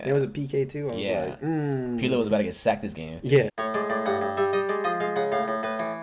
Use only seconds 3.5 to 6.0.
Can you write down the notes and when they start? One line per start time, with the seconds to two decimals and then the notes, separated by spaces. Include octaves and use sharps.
3.58 A2 C#5
3.74 G#3 D5
3.90 A2 D5
4.06 G2 F#5
4.21 G2
4.37 G3 E5
4.53 G3 D#5
4.69 G#3 D5
4.84 F3 D#5
5.00 G#3 F5
5.16 C#3 F#5
5.32 A2 F5
5.48 A2
5.63 A2 B4
5.79 E3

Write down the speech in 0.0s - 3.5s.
And it was a PK too. I was Yeah. like, mm. Pirlo was about to get sacked this game if, Yeah.